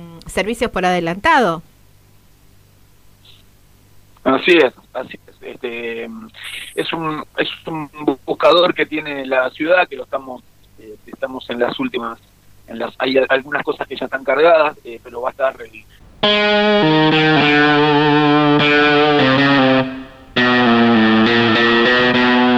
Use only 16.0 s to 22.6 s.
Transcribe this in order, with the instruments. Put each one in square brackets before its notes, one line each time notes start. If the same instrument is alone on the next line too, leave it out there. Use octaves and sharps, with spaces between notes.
[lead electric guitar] G#3
D#3
D#3
C#3
D3
D3
C3
C#3
C3
B2
A#2
A2
A#2
A2
A#2
B2
B2